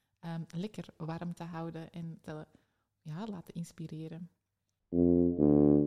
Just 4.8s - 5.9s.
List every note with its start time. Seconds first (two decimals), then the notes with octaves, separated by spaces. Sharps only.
4.92 F2
5.38 D2